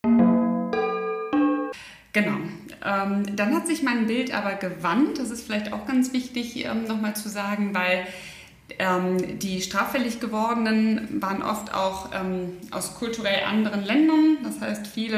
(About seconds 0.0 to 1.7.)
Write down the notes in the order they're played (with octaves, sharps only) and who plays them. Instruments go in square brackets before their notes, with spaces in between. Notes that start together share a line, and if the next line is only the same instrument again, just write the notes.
[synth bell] A#3
F#3
A4
D4